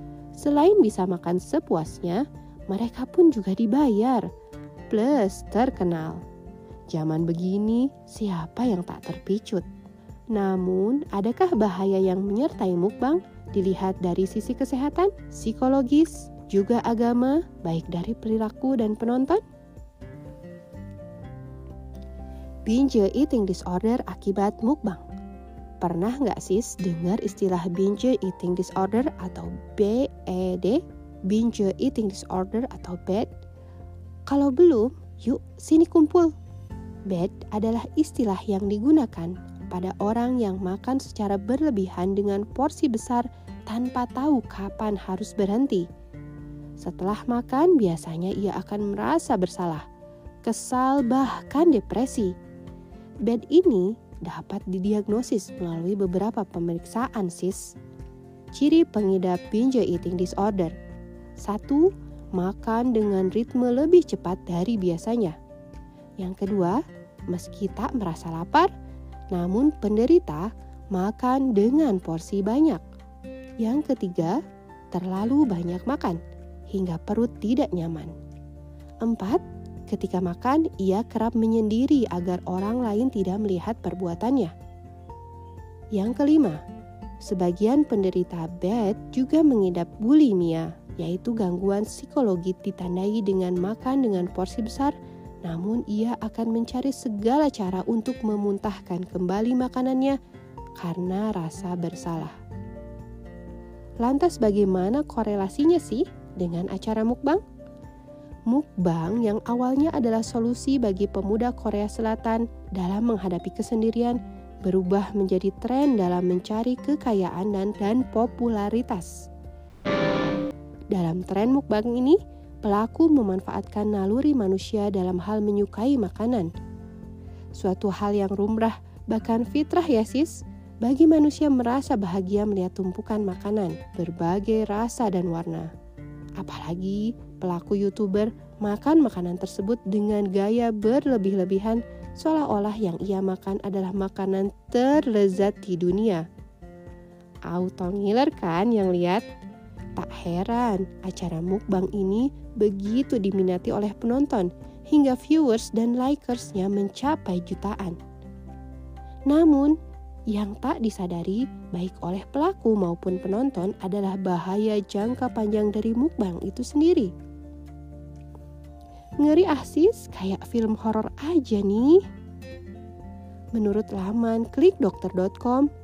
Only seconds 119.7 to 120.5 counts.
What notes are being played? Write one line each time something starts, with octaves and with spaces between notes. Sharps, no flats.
G2 C3 D#3 E3 G#3 D4 C5 D5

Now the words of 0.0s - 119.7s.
Selain bisa makan sepuasnya, mereka pun juga dibayar plus terkenal. Zaman begini, siapa yang tak terpicut? Namun, adakah bahaya yang menyertai mukbang dilihat dari sisi kesehatan, psikologis, juga agama, baik dari perilaku dan penonton? Binge eating disorder akibat mukbang. Pernah nggak sis dengar istilah binge eating disorder atau BED? Binge eating disorder atau BED kalau belum, yuk sini kumpul. Bed adalah istilah yang digunakan pada orang yang makan secara berlebihan dengan porsi besar tanpa tahu kapan harus berhenti. Setelah makan, biasanya ia akan merasa bersalah, kesal, bahkan depresi. Bed ini dapat didiagnosis melalui beberapa pemeriksaan sis. Ciri pengidap binge eating disorder. 1 makan dengan ritme lebih cepat dari biasanya. Yang kedua, meski tak merasa lapar, namun penderita makan dengan porsi banyak. Yang ketiga, terlalu banyak makan hingga perut tidak nyaman. Empat, ketika makan ia kerap menyendiri agar orang lain tidak melihat perbuatannya. Yang kelima, sebagian penderita BED juga mengidap bulimia, yaitu gangguan psikologi ditandai dengan makan dengan porsi besar namun ia akan mencari segala cara untuk memuntahkan kembali makanannya karena rasa bersalah. Lantas bagaimana korelasinya sih dengan acara mukbang? Mukbang yang awalnya adalah solusi bagi pemuda Korea Selatan dalam menghadapi kesendirian berubah menjadi tren dalam mencari kekayaan dan, dan popularitas.